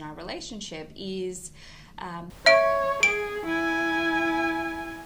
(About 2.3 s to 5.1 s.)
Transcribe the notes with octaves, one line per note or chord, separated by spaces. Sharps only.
C#5 E5 D7
G#4 D7
E4 G#5